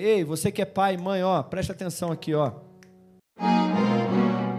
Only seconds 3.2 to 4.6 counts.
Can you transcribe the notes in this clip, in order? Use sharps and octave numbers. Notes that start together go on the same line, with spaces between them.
F#3 A#3 D#4 G#4
B2 G#3 C4 F4 A#4
B2 G3 A#3 C#4 F#4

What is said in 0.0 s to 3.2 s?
Ei, você que é pai, mãe, ó, presta atenção aqui, ó.